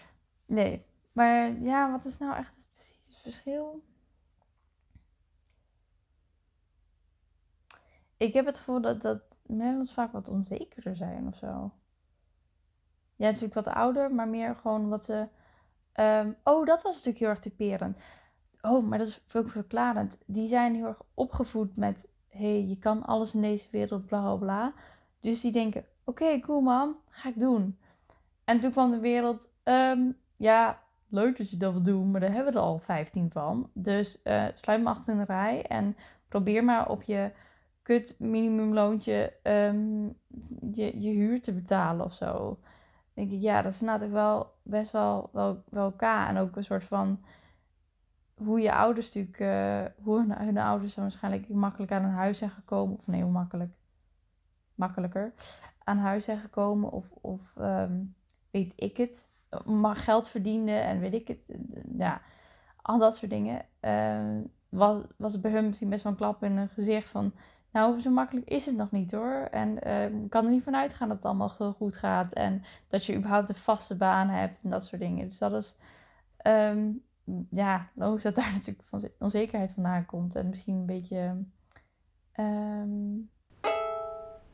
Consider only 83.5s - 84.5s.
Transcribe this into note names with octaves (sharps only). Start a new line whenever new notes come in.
G#4 A4 E5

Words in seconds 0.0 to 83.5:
Nee. Maar ja, wat is nou echt verschil? Ik heb het gevoel dat, dat mensen vaak wat onzekerder zijn of zo. Ja, natuurlijk wat ouder, maar meer gewoon wat ze. Um, oh, dat was natuurlijk heel erg typerend oh, maar dat is ook verklarend. Die zijn heel erg opgevoed met, hey, je kan alles in deze wereld, bla bla bla. Dus die denken, oké, cool man, ga ik doen. En toen kwam de wereld, um, ja, leuk dat je dat wil doen, maar daar hebben we er al 15 van. Dus uh, sluit me achter in de rij en probeer maar op je kut minimumloontje um, je, je huur te betalen of zo. Denk ik, ja, dat is natuurlijk wel best wel, wel, wel elkaar. En ook een soort van hoe je ouders natuurlijk, uh, hoe hun, hun, ouders dan waarschijnlijk makkelijk aan een huis zijn gekomen. Of nee, hoe makkelijk? Makkelijker. Aan huis zijn gekomen of, of um, weet ik het. Maar geld verdienen en weet ik het. Ja, al dat soort dingen. Uh, was, was het bij hun misschien best wel een klap in een gezicht van... Nou, zo makkelijk is het nog niet hoor. En uh, ik kan er niet van uitgaan dat het allemaal goed gaat. En dat je überhaupt een vaste baan hebt en dat soort dingen. Dus dat is... Um, ja, logisch dat daar natuurlijk van onzekerheid vandaan komt. En misschien een beetje um,